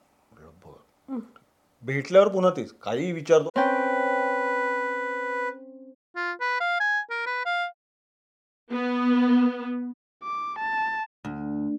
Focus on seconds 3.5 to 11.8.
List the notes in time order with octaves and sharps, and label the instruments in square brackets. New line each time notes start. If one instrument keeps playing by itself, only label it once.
[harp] C4 C#4 G5 [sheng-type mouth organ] B4
[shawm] F4
B4
F5
G#5
A#4
B4
F5
[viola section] B3
[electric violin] D6
A5
[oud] D2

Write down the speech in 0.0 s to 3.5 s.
म्हटलं बर. भेटल्यावर पुन्हा तेच काही विचारतो.